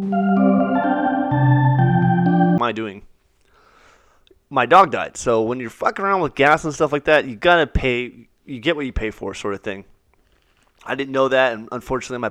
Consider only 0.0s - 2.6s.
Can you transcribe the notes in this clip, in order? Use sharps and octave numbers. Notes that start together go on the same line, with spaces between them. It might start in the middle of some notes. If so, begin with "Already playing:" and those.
Already playing: G3
F5
C4 D5
F5
A5
D4 G5
C3 A5
F3 G5
G5
D4 G5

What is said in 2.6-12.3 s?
my doing, my dog died. So when you're fucking around with gas and stuff like that, you gotta pay you get what you pay for, sort of thing. I didn't know that, and unfortunately, my